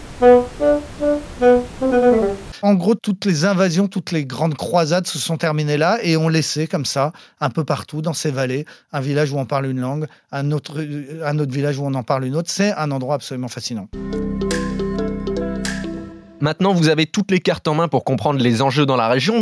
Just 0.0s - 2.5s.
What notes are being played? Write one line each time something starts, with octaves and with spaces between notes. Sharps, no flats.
B3
D4
D4
B3
C4
B3
B3
A3
G3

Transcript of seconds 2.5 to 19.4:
En gros, toutes les invasions, toutes les grandes croisades se sont terminées là et ont laissé comme ça, un peu partout, dans ces vallées, un village où on parle une langue, un autre, un autre village où on en parle une autre. C'est un endroit absolument fascinant. Maintenant, vous avez toutes les cartes en main pour comprendre les enjeux dans la région,